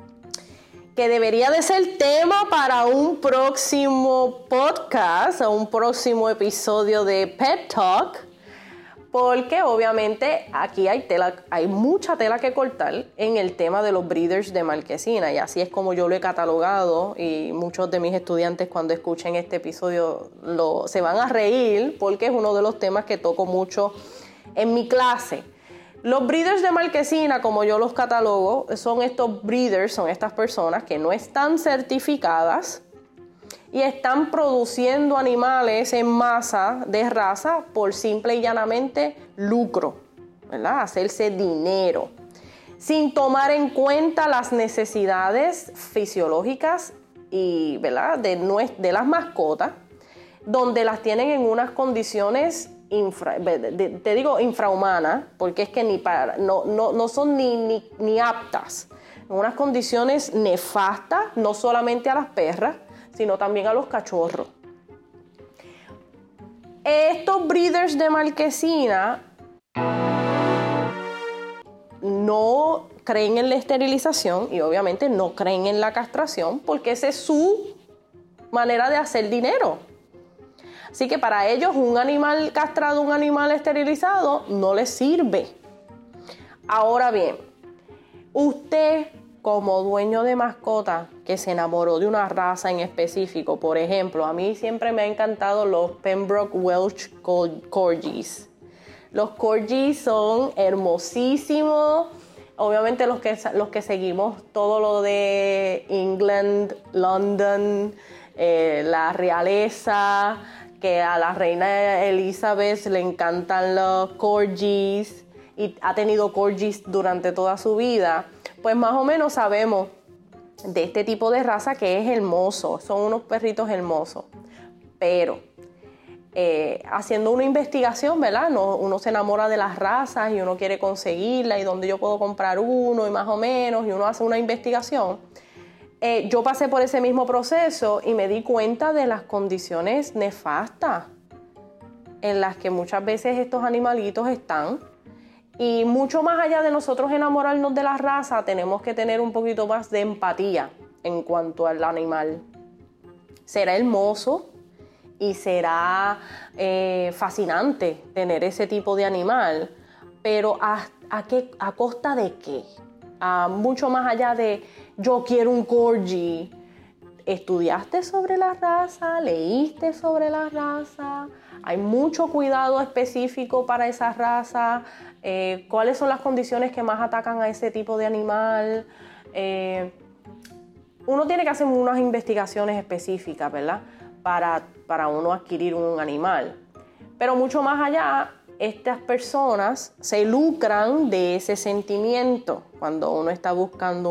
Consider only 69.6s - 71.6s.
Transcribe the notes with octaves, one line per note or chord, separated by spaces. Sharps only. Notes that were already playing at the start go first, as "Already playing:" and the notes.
B2 E3 F#3 A3 B3 D4
A#4